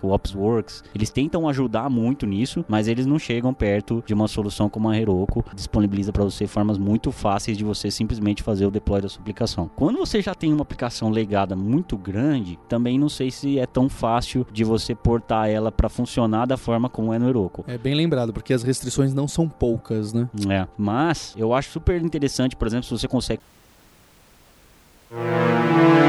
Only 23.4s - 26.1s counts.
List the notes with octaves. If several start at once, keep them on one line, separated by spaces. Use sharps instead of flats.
A#2 E3
D3 E3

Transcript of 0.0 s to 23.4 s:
o Opsworks, eles tentam ajudar muito nisso, mas eles não chegam perto de uma solução como a Heroku, disponibiliza para você formas muito fáceis de você simplesmente fazer o deploy da sua aplicação. Quando você já tem uma aplicação legada muito grande, também não sei se é tão fácil de você portar ela para funcionar da forma como é no Heroku. É bem lembrado, porque as restrições não são poucas, né? É, mas eu acho super interessante, por exemplo, se você consegue